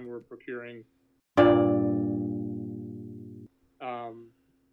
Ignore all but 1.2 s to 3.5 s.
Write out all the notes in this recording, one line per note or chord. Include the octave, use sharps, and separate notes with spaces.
G2 A#2 D5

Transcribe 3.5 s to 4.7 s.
um,